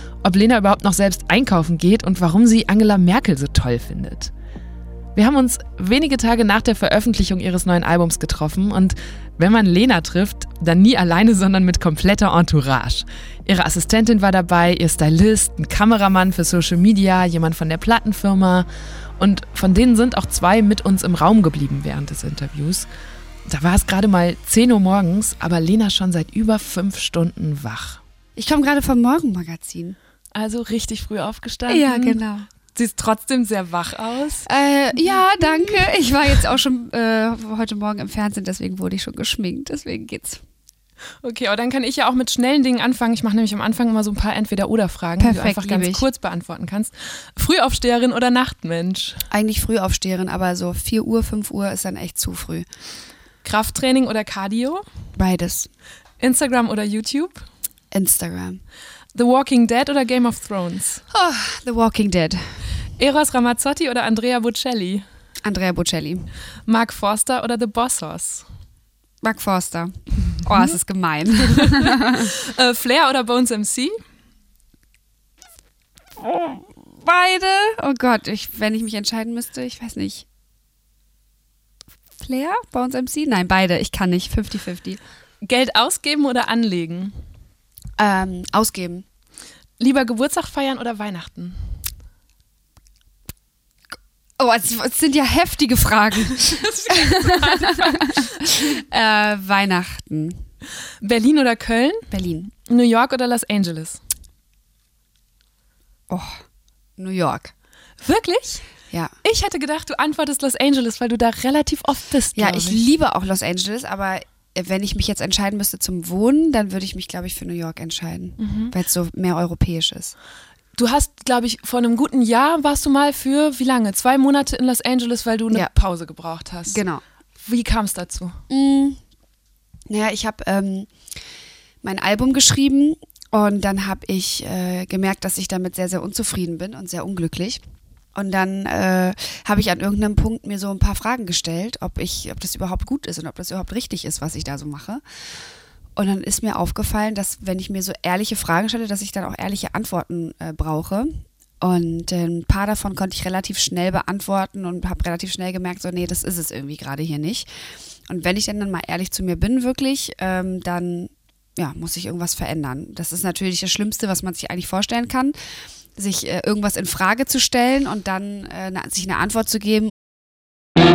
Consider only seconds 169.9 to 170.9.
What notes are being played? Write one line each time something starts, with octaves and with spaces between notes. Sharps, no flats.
E2 E3 F4